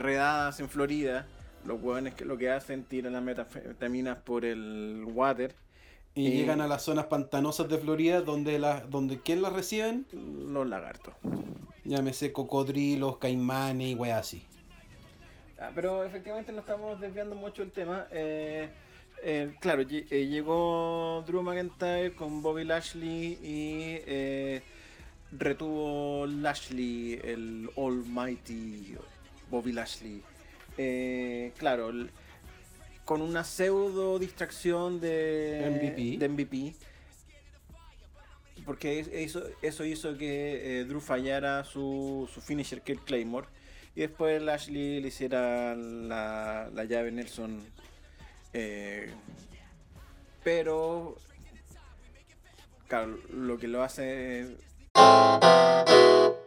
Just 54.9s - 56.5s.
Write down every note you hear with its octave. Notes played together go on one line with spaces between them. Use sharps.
A2 G#3 C4 F4
C3 F3 B3
B2 G#3 B3 E4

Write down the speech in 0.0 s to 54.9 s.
redadas en Florida, los hueones que lo que hacen tiran las metanfetaminas por el water y, llegan a las zonas pantanosas de Florida donde la, donde ¿quién las reciben? Los lagartos. Llámese cocodrilos, caimanes y weas así. Ah, pero efectivamente no estamos desviando mucho el tema. Eh, eh, claro, eh, llegó Drew McIntyre con Bobby Lashley y retuvo Lashley, el Almighty Bobby Lashley. Claro, con una pseudo distracción de MVP. porque eso, eso hizo que eh, Drew fallara su, su finisher, que Claymore. Y después Lashley le hiciera la, la llave Nelson. Eh, pero, claro, lo que lo hace